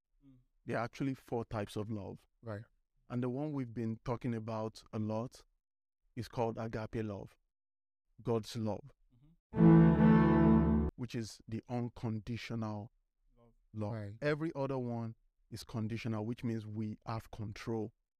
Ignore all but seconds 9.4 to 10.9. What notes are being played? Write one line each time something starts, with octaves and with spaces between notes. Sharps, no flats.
D2 E3 A3
E3 A3